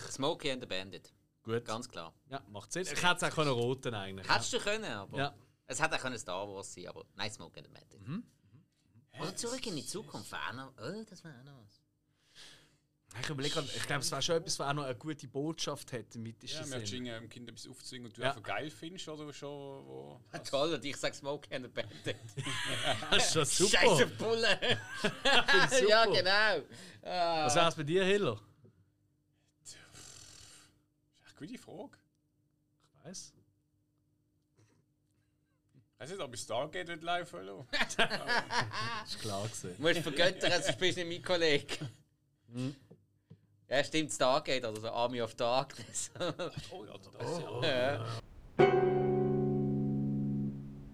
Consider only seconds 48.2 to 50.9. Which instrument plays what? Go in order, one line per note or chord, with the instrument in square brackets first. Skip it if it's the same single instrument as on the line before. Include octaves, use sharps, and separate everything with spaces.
[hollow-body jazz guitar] C#2 F#4 G4 C5 F#5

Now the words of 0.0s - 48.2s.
Smokey and the Bandit, Gut. ganz klar. Ja, macht Sinn. Ich hätte es auch können roten eigentlich. Hättest du können, aber Ja. Es hätte auch können Star Wars sein, aber nein, Smoke and the Bandit. Mhm. Oder zurück in die Zukunft. Wäre noch, oh, das wäre auch noch was. Ich überlege, gerade, ich glaube, es wäre schon etwas, was auch noch eine gute Botschaft hätte im Ja, wir Sinn. haben dem Kind etwas aufzwingen und du Ja. einfach geil findest oder schon. Wo, Toll, und ich sage Smoke and Bandit. Das ist schon super. Scheiße Bulle! super. ja, genau. Ah. Was wär's bei dir, Hiller? das ist eine gute Frage. Ich weiß. Ich weiß nicht, ob ich Stargate nicht live will. Das ist klar gewesen. Du musst vergöttern, sonst bist du nicht mein Kollege. Hm. Ja, stimmt, Stargate, oder so Army of Darkness. Oh ja, das ja.